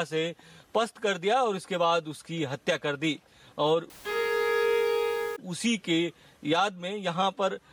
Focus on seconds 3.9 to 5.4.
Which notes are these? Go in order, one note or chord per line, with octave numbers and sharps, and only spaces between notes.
G#4 A#4